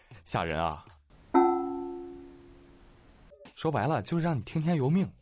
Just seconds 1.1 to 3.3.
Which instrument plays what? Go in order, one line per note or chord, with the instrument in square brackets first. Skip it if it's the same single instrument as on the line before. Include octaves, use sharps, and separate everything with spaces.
[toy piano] C#4 F4 F#5 A5 E6